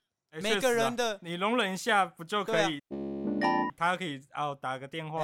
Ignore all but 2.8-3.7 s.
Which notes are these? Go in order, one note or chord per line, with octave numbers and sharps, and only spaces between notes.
C#2
G#3 A#3 D4
F2 D5 G5 A5 B5 A#6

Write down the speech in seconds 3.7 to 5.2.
啊、他可以哦打个电话。